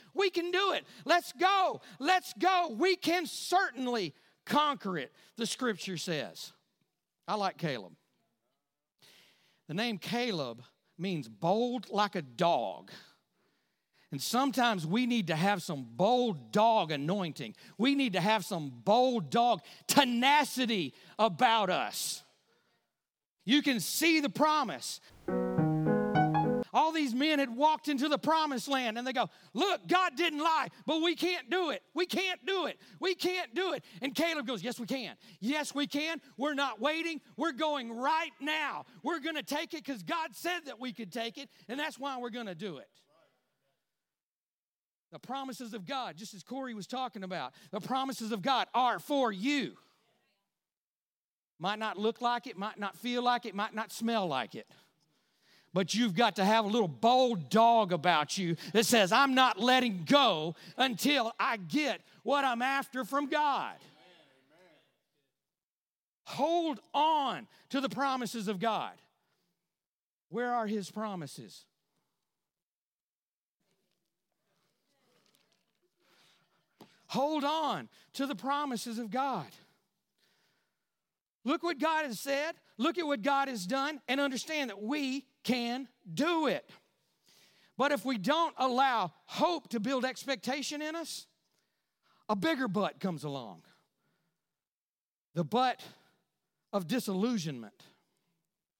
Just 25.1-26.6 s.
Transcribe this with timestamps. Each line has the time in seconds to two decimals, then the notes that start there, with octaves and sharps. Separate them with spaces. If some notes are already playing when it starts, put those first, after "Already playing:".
25.28 F#3 B3
25.58 D#3
25.86 G#3 B3
26.15 D#3 F#5
26.34 G#5
26.43 G#3 B3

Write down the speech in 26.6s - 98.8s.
All these men had walked into the promised land and they go, Look, God didn't lie, but we can't do it. We can't do it. We can't do it. And Caleb goes, Yes, we can. Yes, we can. We're not waiting. We're going right now. We're going to take it because God said that we could take it, and that's why we're going to do it. The promises of God, just as Corey was talking about, the promises of God are for you. Might not look like it, might not feel like it, might not smell like it but you've got to have a little bold dog about you that says, I'm not letting go until I get what I'm after from God. Hold on to the promises of God. Where are his promises? Hold on to the promises of God. Look what God has said, look at what God has done, and understand that we can do it. But if we don't allow hope to build expectation in us, a bigger but comes along the but of disillusionment.